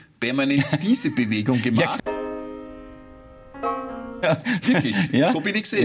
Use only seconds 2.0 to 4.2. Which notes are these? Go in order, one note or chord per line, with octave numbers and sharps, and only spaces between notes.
C4 D#4 G#4 D#5 A#5
C#4
C4 A#4 F5 G#5 C#6
A#3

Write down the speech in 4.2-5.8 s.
ja, Wirklich, ja, so bin ich gesessen.